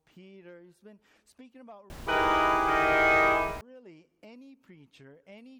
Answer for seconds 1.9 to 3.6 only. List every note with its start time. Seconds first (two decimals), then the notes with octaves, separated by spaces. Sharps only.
2.07 D#4 E4 G4 G#4 A#4 B4
2.67 D3 D#3